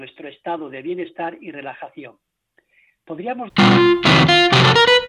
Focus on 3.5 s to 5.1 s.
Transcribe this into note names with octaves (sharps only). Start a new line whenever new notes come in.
B2 G3 F4
F2 C3 D#3 F#3 E4
F4
F2 C3 F#3 G4
A4
A#4
B4